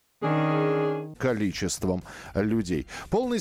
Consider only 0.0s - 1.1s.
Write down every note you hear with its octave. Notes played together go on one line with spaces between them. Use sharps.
D#3 C#4 D4 G#4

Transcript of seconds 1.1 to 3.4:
количеством людей. Полный